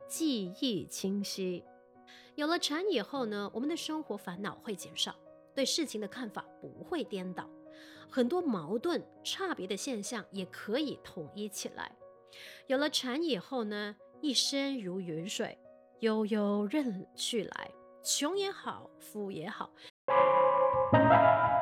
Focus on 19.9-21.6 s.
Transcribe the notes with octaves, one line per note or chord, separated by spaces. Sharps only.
C5 C#5 G#5 B5 C6 D6
A2 C#4 D#5 A#5 G6
E5 F5 G#5 B5